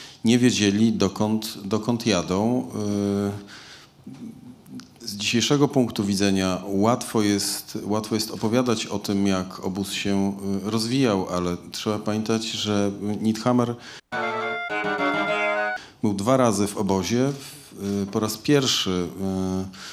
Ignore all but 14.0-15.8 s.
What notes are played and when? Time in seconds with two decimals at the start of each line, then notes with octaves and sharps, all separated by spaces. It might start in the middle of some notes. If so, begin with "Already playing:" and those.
14.12 A2 A3 F#5
14.22 F5
14.32 E5
14.42 F5
14.70 G#2 G#3 F#5
14.84 G2 G3 F#5
14.98 F#2 F#3 F5
15.14 G2 G3
15.27 G#2 G#3
15.56 F#5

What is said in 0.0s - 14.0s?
nie wiedzieli dokąd, dokąd jadą. E, z dzisiejszego punktu widzenia łatwo jest, łatwo jest opowiadać o tym, jak obóz się y, rozwijał, ale trzeba pamiętać, że Nithammer